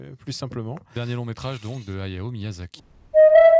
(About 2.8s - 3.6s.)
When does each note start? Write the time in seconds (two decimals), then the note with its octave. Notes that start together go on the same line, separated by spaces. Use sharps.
3.14 D#5
3.33 E5